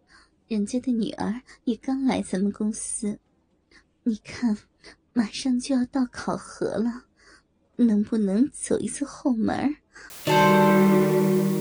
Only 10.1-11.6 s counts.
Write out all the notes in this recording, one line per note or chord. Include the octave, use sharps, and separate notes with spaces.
D#3 G3 D4 F#4 A4 C5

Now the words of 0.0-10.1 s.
人家的女儿也刚来咱们公司，你看，马上就要到考核了，能不能走一次后门？”